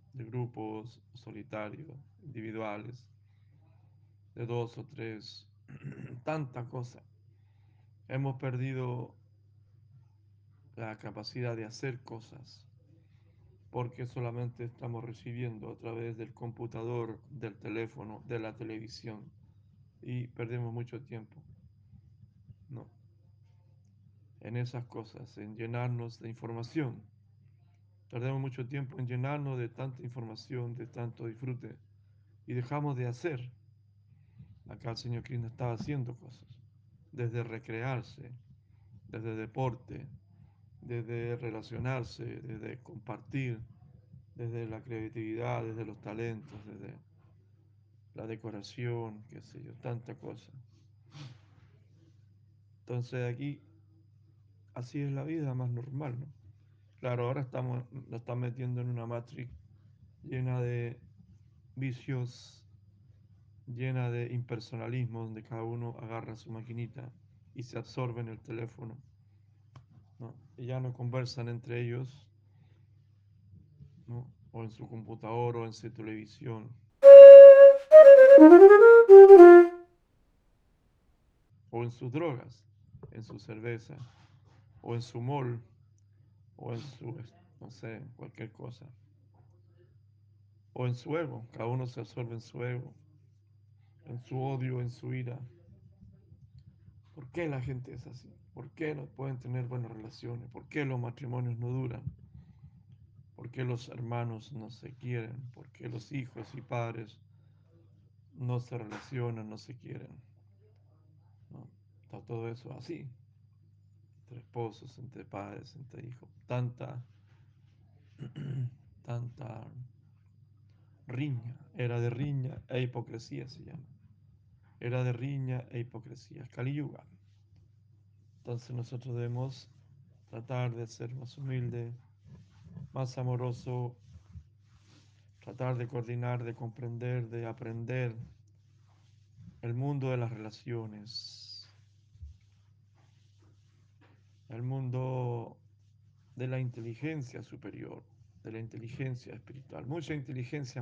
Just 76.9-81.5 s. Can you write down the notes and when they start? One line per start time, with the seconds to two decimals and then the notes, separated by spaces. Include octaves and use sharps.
77.04 C#5
77.92 D#5
78.04 C#5
78.17 C5
78.28 C#5
78.39 D#4
78.50 F4
78.59 G4
78.69 G#4
78.80 A#4
79.08 G4
79.28 G4
79.38 F4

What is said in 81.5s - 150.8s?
o en sus drogas, en su cerveza, o en su mall, o en su, no sé, cualquier cosa. O en su ego, cada uno se absorbe en su ego, en su odio, en su ira. ¿Por qué la gente es así? ¿Por qué no pueden tener buenas relaciones? ¿Por qué los matrimonios no duran? ¿Por qué los hermanos no se quieren? ¿Por qué los hijos y padres no se relacionan, no se quieren? Está todo eso así. Entre esposos, entre padres, entre hijos. Tanta, tanta riña. Era de riña e hipocresía se llama. Era de riña e hipocresía. Kali Yuga. Entonces nosotros debemos tratar de ser más humilde, más amoroso, tratar de coordinar, de comprender, de aprender el mundo de las relaciones, el mundo de la inteligencia superior, de la inteligencia espiritual, mucha inteligencia